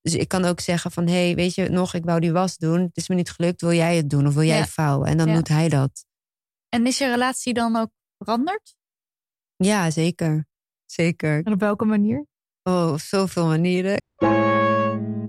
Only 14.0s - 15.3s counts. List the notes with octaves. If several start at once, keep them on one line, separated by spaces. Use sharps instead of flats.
A2 G#3 E4 C5 C#5 G#5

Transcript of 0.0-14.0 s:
Dus ik kan ook zeggen van, hé, hey, weet je nog, ik wou die was doen. Het is me niet gelukt, wil jij het doen of wil jij Ja. vouwen? En dan Ja. doet hij dat. En is je relatie dan ook veranderd? Ja, zeker. Zeker. En op welke manier? Oh, op zoveel manieren.